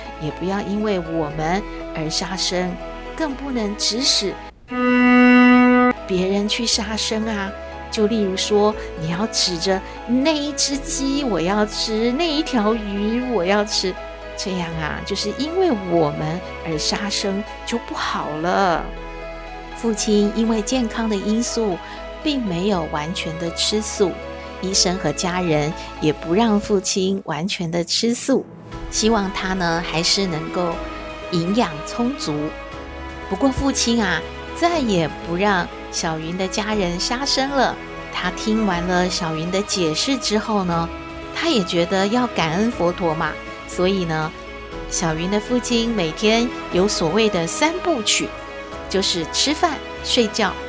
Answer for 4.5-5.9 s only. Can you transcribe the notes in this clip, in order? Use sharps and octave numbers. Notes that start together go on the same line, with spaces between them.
B3